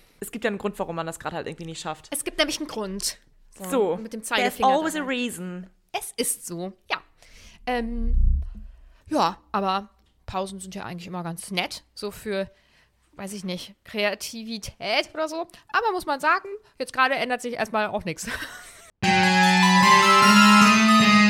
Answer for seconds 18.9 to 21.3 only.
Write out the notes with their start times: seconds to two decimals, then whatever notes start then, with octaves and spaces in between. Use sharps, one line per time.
19.03 F#3 G5
19.23 G#5
19.43 A5
19.63 B5
19.83 G3 C6
20.02 E6
20.22 G#3 F6
20.42 E6
20.61 A3 D#6
20.88 D#6
21.01 G#3